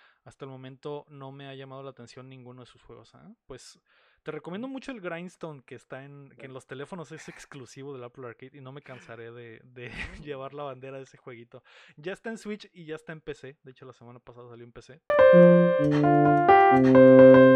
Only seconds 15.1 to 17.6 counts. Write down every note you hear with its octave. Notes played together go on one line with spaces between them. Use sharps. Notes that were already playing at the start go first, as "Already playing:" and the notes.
Already playing: D5
C5
F3
D3
F4
F4
G4
C3
C5
C5
C5